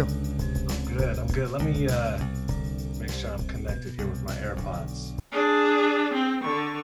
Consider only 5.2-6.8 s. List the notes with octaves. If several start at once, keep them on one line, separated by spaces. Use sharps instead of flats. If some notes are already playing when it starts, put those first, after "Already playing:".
D4 G#4
C4
D3 C#6